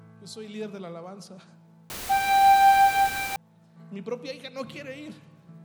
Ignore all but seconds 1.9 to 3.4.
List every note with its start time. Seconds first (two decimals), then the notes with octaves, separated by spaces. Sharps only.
2.09 G5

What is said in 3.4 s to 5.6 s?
Mi propia hija no quiere ir.